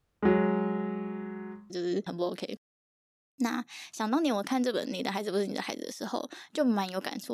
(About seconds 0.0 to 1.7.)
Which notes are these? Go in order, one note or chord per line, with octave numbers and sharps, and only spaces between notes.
F#3 G#3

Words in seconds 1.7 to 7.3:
就是很不 OK。那想当年我看这本《你的孩子不是你的孩子》的时候，就蛮有感触。